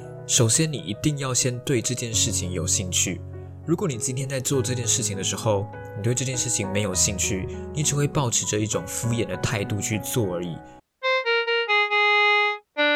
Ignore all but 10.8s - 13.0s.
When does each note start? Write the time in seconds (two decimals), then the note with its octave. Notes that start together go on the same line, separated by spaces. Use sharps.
11.03 C5
11.25 A#4
11.47 A#4
11.69 G#4
11.90 G#4
12.78 D4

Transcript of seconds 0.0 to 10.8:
首先你一定要先对这件事情有兴趣。如果你今天在做这件事情的时候，你对这件事情没有兴趣，你只会保持着一种敷衍的态度去做而已。